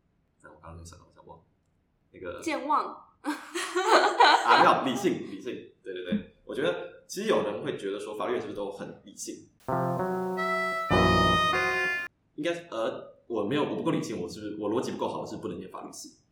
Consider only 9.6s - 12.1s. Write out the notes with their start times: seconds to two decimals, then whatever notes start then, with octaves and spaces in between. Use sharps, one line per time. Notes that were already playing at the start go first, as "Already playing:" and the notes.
9.69 C3 F3
9.99 F#3
10.38 E5
10.91 A#1 F#2 E3 D#5
11.53 F4 F#4 C5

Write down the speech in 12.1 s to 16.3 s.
应该呃，我没有，我不够理性，我是不是我逻辑不够好，我是不能念法律系。